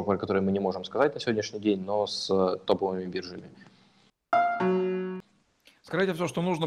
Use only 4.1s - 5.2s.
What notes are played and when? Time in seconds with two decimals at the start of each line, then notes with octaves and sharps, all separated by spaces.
4.33 F5
4.60 F#3